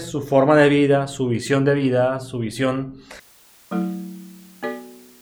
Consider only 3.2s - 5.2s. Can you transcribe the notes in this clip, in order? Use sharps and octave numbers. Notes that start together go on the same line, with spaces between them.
F#3 A3 E4 A4
B3 F#4 A4 D5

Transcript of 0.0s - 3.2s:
su forma de vida, su visión de vida, su visión